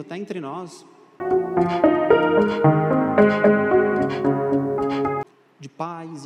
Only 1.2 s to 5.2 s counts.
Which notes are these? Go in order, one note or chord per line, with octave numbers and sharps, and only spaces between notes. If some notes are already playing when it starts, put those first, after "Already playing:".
Already playing: F3 F#4
F#4
F3
D#4
A#4
G#3
D#3
C4
G#3
G#3
F#4
C#3
C#3
C#3
G#4
G#4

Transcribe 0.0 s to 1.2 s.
até entre nós,